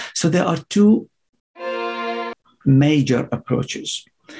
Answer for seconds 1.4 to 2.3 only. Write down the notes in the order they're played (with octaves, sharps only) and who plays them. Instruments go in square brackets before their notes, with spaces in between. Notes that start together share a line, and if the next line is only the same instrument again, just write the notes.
[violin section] A#3 F4 C5